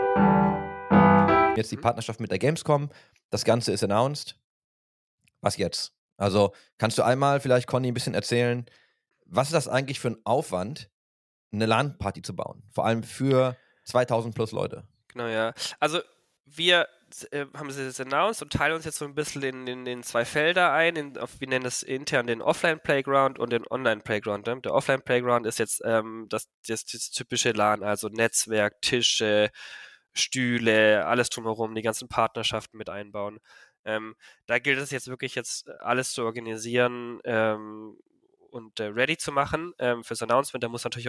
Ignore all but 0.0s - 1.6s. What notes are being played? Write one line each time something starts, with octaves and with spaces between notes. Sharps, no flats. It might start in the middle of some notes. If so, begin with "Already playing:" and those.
Already playing: G4 B4
E2 D3 G3
G2 E3 B3
E4 G4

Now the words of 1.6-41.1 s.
jetzt die Mhm. Partnerschaft mit der Gamescom, das Ganze ist announced. Was jetzt? Also, kannst du einmal vielleicht, Conny, ein bisschen erzählen, was ist das eigentlich für ein Aufwand, eine LAN-Party zu bauen? Vor allem für 2000 plus Leute. Genau, ja. Also wir äh, haben es jetzt announced und teilen uns jetzt so ein bisschen in, in, in zwei Felder ein. In, auf, wir nennen das intern den Offline-Playground und den Online-Playground. Ne? Der Offline-Playground ist jetzt ähm, das, das, das typische LAN, also Netzwerk, Tische, Stühle, alles drumherum, die ganzen Partnerschaften mit einbauen. Ähm, da gilt es jetzt wirklich jetzt alles zu organisieren ähm, und äh, ready zu machen ähm, fürs Announcement. Da muss natürlich